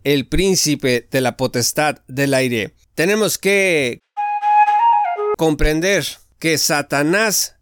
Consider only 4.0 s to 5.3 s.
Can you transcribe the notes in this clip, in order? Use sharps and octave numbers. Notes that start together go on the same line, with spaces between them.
G#5
G#5
G#5
A#5
G#5
F5
G#4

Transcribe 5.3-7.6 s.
comprender que Satanás